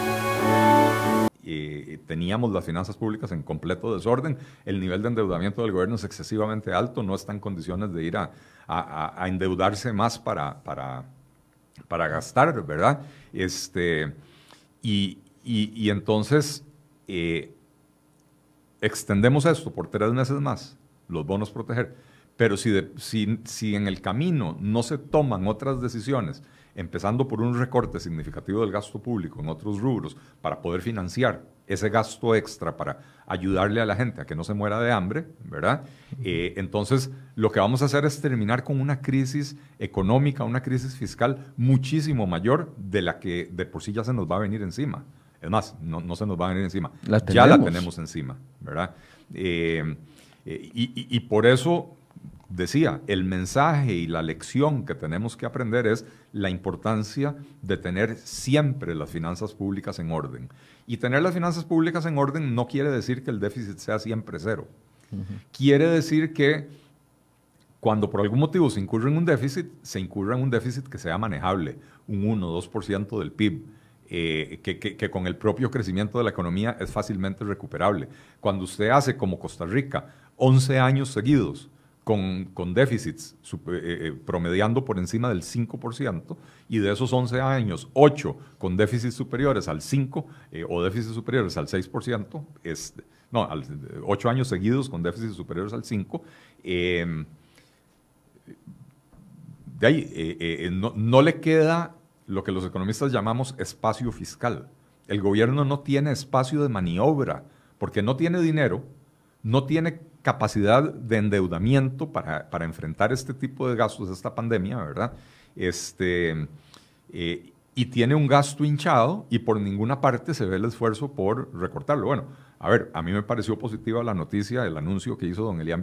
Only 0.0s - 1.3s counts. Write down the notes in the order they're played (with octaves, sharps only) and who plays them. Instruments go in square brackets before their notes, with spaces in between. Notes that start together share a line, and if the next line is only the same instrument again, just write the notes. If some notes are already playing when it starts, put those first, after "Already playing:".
Already playing: [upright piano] A2 [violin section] F#4 C#5 G#5
[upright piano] A2 [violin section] D4 F#4 A4
[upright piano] A2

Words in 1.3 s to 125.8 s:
eh, teníamos las finanzas públicas en completo desorden, el nivel de endeudamiento del gobierno es excesivamente alto, no está en condiciones de ir a, endeudarse más para, para, para, gastar, ¿verdad? Este, y, y entonces extendemos esto por tres meses más, los bonos proteger pero si, si, en el camino no se toman otras decisiones, empezando por un recorte significativo del gasto público en otros rubros para poder financiar ese gasto extra para ayudarle a la gente a que no se muera de hambre, ¿verdad? Eh, entonces, lo que vamos a hacer es terminar con una crisis económica, una crisis fiscal muchísimo mayor de la que de por sí ya se nos va a venir encima. Es más, no, se nos va a venir encima. ya la tenemos encima, ¿verdad? Eh, eh, y por eso decía, el mensaje y la lección que tenemos que aprender es la importancia de tener siempre las finanzas públicas en orden. Y tener las finanzas públicas en orden no quiere decir que el déficit sea siempre cero. Quiere decir que cuando por algún motivo se incurre en un déficit, se incurre en un déficit que sea manejable, un 1 2% del PIB. Eh, que, que, con el propio crecimiento de la economía es fácilmente recuperable. Cuando usted hace como Costa Rica 11 años seguidos con, con déficits eh, eh, promediando por encima del 5%, y de esos 11 años, 8 con déficits superiores al 5 eh, o déficits superiores al 6%, es, no, 8 años seguidos con déficits superiores al 5%, em, de ahí no, no le queda lo que los economistas llamamos espacio fiscal. El gobierno no tiene espacio de maniobra porque no tiene dinero, no tiene capacidad de endeudamiento para, para, enfrentar este tipo de gastos esta pandemia, ¿verdad? Este, eh, y tiene un gasto hinchado y por ninguna parte se ve el esfuerzo por recortarlo. Bueno, a ver, a mí me pareció positiva la noticia, el anuncio que hizo don Elian